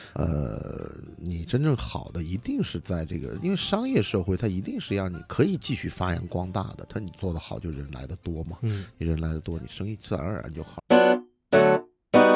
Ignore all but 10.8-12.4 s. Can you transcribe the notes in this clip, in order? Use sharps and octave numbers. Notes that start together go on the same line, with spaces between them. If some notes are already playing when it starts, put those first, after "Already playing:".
F#3 B3 D4 F4
D3 F#3 A3
G3 B3 D#4 F#4